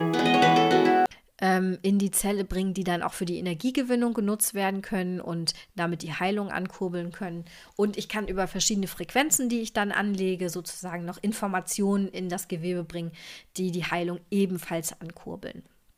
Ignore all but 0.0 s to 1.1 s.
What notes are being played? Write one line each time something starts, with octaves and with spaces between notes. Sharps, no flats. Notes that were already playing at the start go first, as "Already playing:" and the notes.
Already playing: E3 G#4
B3
G#3
D#5
C#5
E3 B4
A4
G#3 B3 F#4
E4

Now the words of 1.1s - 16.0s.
ähm, in die Zelle bringen, die dann auch für die Energiegewinnung genutzt werden können und damit die Heilung ankurbeln können. Und ich kann über verschiedene Frequenzen, die ich dann anlege, sozusagen noch Informationen in das Gewebe bringen, die die Heilung ebenfalls ankurbeln.